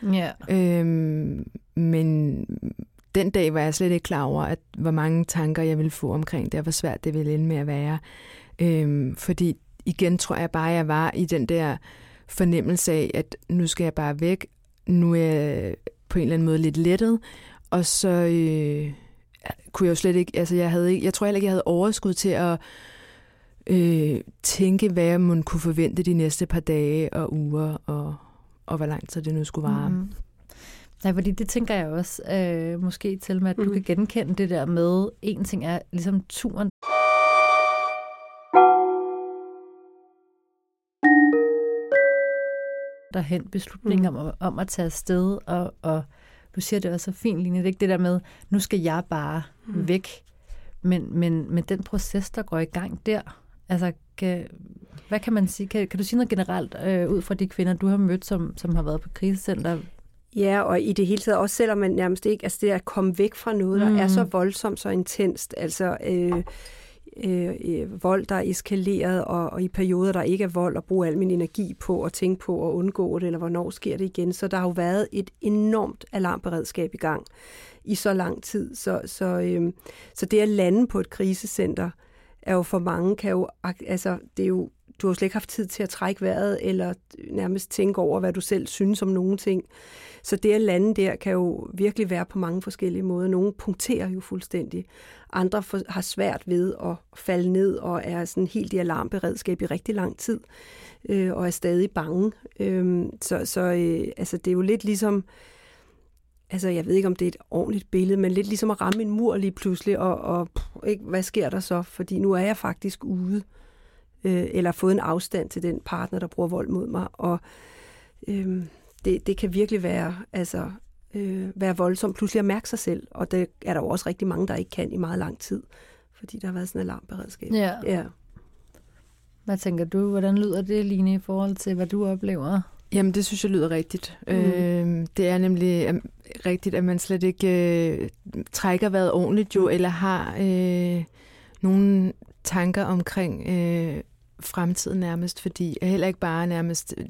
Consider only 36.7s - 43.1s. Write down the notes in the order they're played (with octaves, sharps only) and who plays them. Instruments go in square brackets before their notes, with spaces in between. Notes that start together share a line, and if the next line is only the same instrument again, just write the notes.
[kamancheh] D#5 F#5 [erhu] D6
[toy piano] E4 F#4 B4 F#5 A5 D6
[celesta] D4 D#4 F#5 A#6
A#4
C#5 G6 B6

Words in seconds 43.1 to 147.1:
derhen, beslutningen Mhm. om, om at tage afsted, og, og du siger det også så fint, Line, det er ikke det der med, nu skal jeg bare Mhm. væk, men, men, men den proces, der går i gang der, altså, kan, hvad kan man sige? Kan, kan du sige noget generelt øh, ud fra de kvinder, du har mødt, som, som har været på krisecenter? Ja, og i det hele taget, også selvom man nærmest ikke, altså det at komme væk fra noget, der Mm. er så voldsomt, så intenst, altså øh, øh, øh, vold, der er eskaleret, og, og i perioder, der ikke er vold, at bruge al min energi på at tænke på at undgå det, eller hvornår sker det igen. Så der har jo været et enormt alarmberedskab i gang i så lang tid. Så, så, øh, så det at lande på et krisecenter, er jo for mange, kan jo, altså det er jo, du har jo slet ikke haft tid til at trække vejret, eller nærmest tænke over, hvad du selv synes om nogle ting. Så det at lande der kan jo virkelig være på mange forskellige måder. Nogle punkterer jo fuldstændig. Andre for, har svært ved at falde ned og er sådan helt i alarmberedskab i rigtig lang tid øh, og er stadig bange. Øh, så så øh, altså, det er jo lidt ligesom, altså jeg ved ikke om det er et ordentligt billede, men lidt ligesom at ramme en mur lige pludselig, og, og pff, ikke, hvad sker der så? Fordi nu er jeg faktisk ude, øh, eller fået en afstand til den partner, der bruger vold mod mig, og øh, det, det kan virkelig være, altså, øh, være voldsomt pludselig at mærke sig selv, og det er der jo også rigtig mange, der ikke kan i meget lang tid, fordi der har været sådan en alarmberedskab. Ja. ja. Hvad tænker du? Hvordan lyder det, Line, i forhold til, hvad du oplever? Jamen, det synes jeg lyder rigtigt. Mm. Mm. Øh, det er nemlig øh, rigtigt, at man slet ikke øh, trækker vejret ordentligt jo, eller har øh, nogle tanker omkring øh, fremtiden nærmest, fordi heller ikke bare nærmest